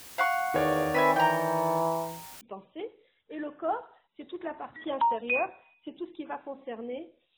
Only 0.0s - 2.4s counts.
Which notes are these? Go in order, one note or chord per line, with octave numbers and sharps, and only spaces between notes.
F5 F#5 C#6
E2 D#3 C#5 D5
C4 B4 E5 G#5
E3 G5 A#5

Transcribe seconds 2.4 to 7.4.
pensée. Et le corps, c'est toute la partie inférieure, c'est tout ce qui va concerner